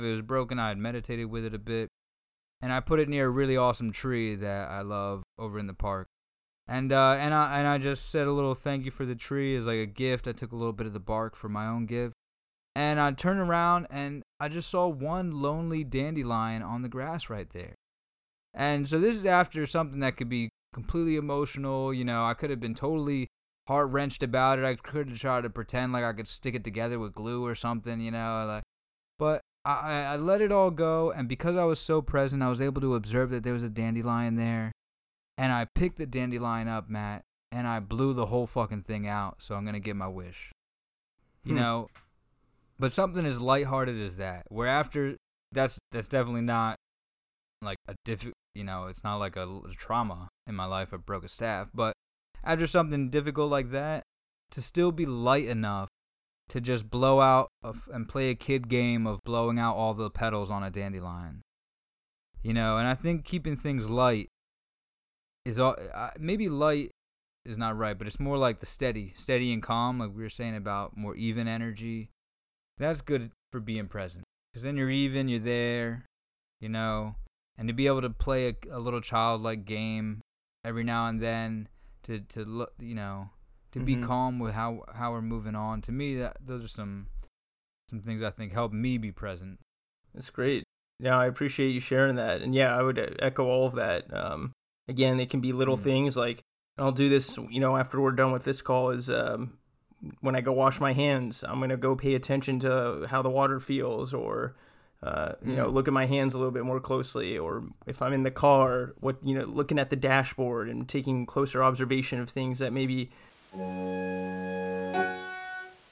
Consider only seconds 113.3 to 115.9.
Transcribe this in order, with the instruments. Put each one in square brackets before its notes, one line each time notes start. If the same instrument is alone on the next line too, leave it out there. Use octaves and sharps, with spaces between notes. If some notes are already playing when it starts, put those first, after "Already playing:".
[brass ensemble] F#2 G#5
[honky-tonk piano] F#4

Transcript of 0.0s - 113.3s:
It was broken. I had meditated with it a bit, and I put it near a really awesome tree that I love over in the park. And uh, and I and I just said a little thank you for the tree as like a gift. I took a little bit of the bark for my own gift, and I turned around and I just saw one lonely dandelion on the grass right there. And so this is after something that could be completely emotional. You know, I could have been totally heart wrenched about it. I could have tried to pretend like I could stick it together with glue or something, you know. Like, but I, I let it all go, and because I was so present, I was able to observe that there was a dandelion there, and I picked the dandelion up, Matt, and I blew the whole fucking thing out. So I'm gonna get my wish, you hmm. know. But something as lighthearted as that, where after that's that's definitely not like a diff, you know, it's not like a, a trauma in my life. I broke a staff, but after something difficult like that, to still be light enough to just blow out and play a kid game of blowing out all the petals on a dandelion. You know, and I think keeping things light is all uh, maybe light is not right, but it's more like the steady, steady and calm, like we were saying about more even energy. That's good for being present because then you're even, you're there, you know, and to be able to play a, a little childlike game every now and then to to look, you know, to mm-hmm. be calm with how how we're moving on. To me, that those are some some things I think help me be present. That's great. Yeah, I appreciate you sharing that. And yeah, I would echo all of that. Um, again, it can be little mm-hmm. things like I'll do this, you know, after we're done with this call is um, when I go wash my hands, I'm going to go pay attention to how the water feels or uh, you know, mm. look at my hands a little bit more closely, or if I'm in the car, what you know, looking at the dashboard and taking closer observation of things that maybe